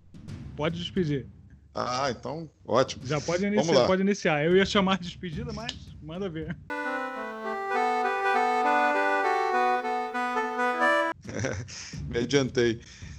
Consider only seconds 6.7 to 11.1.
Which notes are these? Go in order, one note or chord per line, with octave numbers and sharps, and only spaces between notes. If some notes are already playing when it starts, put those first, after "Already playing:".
Already playing: D4 B4
C4
A3
G4
B4
B3 A4
G4 B4
B4
B3 A4
D4 B4
G4 B4
F#4 A4
B3 B4
B3 A4
B3 B4
A4
B3
B4
E4
D5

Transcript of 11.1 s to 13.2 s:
É, me adiantei.